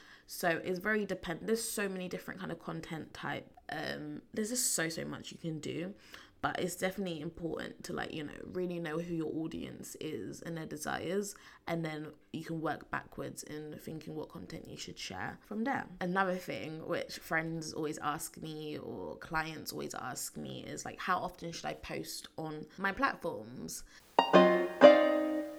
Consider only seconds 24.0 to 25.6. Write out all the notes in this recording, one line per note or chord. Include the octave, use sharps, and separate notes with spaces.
A#5
F#3 C4 F4 D#5
C4 D#4 D5 F5